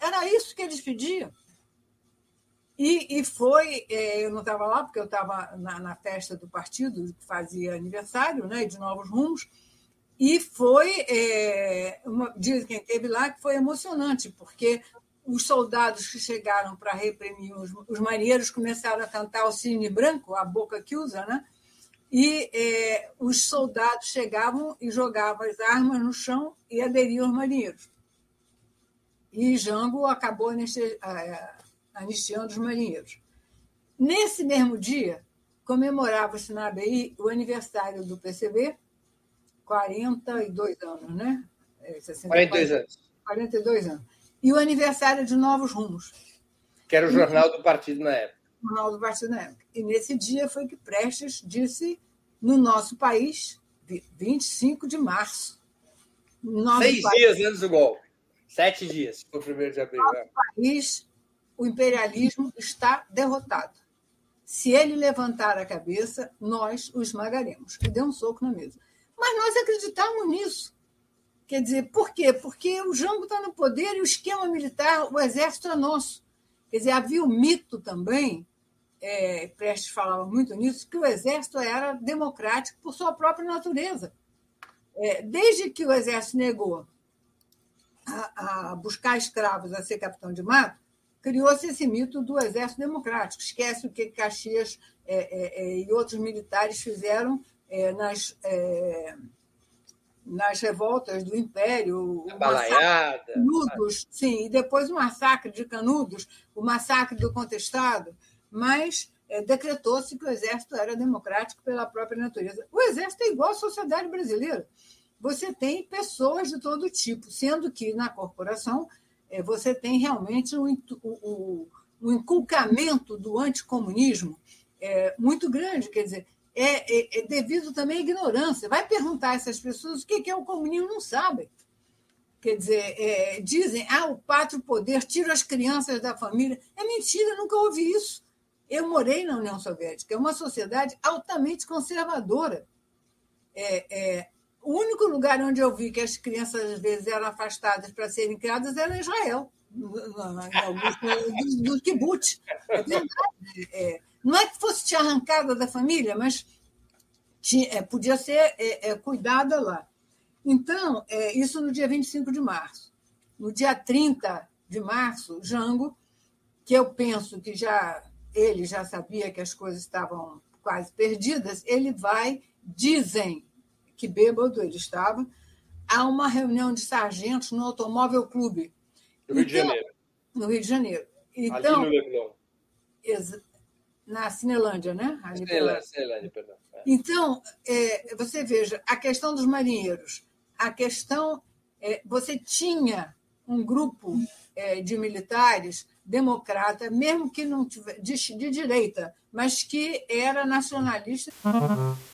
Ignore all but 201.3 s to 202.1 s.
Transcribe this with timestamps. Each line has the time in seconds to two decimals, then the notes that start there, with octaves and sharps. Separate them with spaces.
201.45 G#3
201.53 A#3
201.61 D3
201.68 G#3
201.76 C3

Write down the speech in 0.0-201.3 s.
Era isso que eles pediam. E, e foi, é, eu não estava lá, porque eu estava na, na, festa do partido, que fazia aniversário né, de Novos Rumos, e foi, é, uma, diz quem esteve lá, que foi emocionante, porque os soldados que chegaram para reprimir os, os, marinheiros começaram a cantar o cine branco, a boca que usa, né? E é, os soldados chegavam e jogavam as armas no chão e aderiam aos marinheiros. E Jango acabou anistiando os marinheiros. Nesse mesmo dia, comemorava-se na ABI o aniversário do PCB, 42 anos, né? 42 é, anos. 42 anos. E o aniversário de Novos Rumos. Que era o jornal do partido na época. Jornal do partido na época. E nesse dia foi que Prestes disse no nosso país, 25 de março. Seis país, dias antes do golpe. Sete dias, foi o primeiro de abril. No nosso país, o imperialismo está derrotado. Se ele levantar a cabeça, nós o esmagaremos. E deu um soco na mesa. Mas nós acreditamos nisso. Quer dizer, por quê? Porque o Jango está no poder e o esquema militar, o exército é nosso. Quer dizer, havia o mito também, é, Prestes falava muito nisso, que o exército era democrático por sua própria natureza. É, desde que o exército negou a, a, buscar escravos a ser capitão de mato, criou-se esse mito do exército democrático. Esquece o que Caxias é, é, é e outros militares fizeram é, nas, é, nas revoltas do Império, Balaiada. Canudos, sim, e depois o massacre de Canudos, o massacre do Contestado, mas decretou-se que o Exército era democrático pela própria natureza. O Exército é igual à sociedade brasileira. Você tem pessoas de todo tipo, sendo que na corporação é, você tem realmente o, o, o inculcamento do anticomunismo é, muito grande. Quer dizer, é, é, é, devido também à ignorância. Vai perguntar a essas pessoas o que é o comunismo, não sabem. Quer dizer, é, dizem, ah, o pátrio poder tira as crianças da família. É mentira, nunca ouvi isso. Eu morei na União Soviética, é uma sociedade altamente conservadora. É, é, o único lugar onde eu vi que as crianças, às vezes, eram afastadas para serem criadas era Israel, em alguns do, do kibbutz. É verdade. É, não é que fosse te arrancada da família, mas tinha, é, podia ser é, é, cuidada lá. Então, é, isso no dia 25 de março. No dia 30 de março, Jango, que eu penso que já ele já sabia que as coisas estavam quase perdidas, ele vai, dizem que bêbado ele estava, a uma reunião de sargentos no Automóvel Clube. No Rio de então, Janeiro. No Rio de Janeiro. Então, Ali no Leblon na Cinelândia, né? Cinelândia, Cinelândia, perdão. É. Então, é, você veja, a questão dos marinheiros, a questão. É, você tinha um grupo é, de militares democrata, mesmo que não tivesse de, de direita, mas que era nacionalista